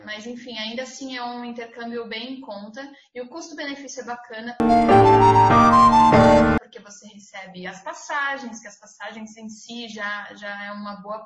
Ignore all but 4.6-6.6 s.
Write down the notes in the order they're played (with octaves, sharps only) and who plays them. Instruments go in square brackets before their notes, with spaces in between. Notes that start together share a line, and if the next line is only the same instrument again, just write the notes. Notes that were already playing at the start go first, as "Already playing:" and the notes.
Already playing: [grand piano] D#3 A#3 D4 A4
[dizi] F5
[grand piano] A2 A3 D4 G4 [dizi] G5
[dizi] A5
A#5
A#5
[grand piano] D#3 A#3 D#4 [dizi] D6
[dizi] C6
A5
[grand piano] D#2 D#3 A3 [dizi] D5 D#5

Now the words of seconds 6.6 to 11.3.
porque você recebe as passagens, que as passagens em si já, já é uma boa